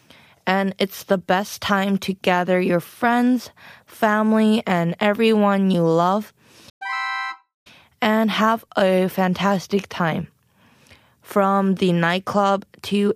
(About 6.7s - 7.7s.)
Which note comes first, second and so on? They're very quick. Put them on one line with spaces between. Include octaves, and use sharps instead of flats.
G5 B5 C6 E6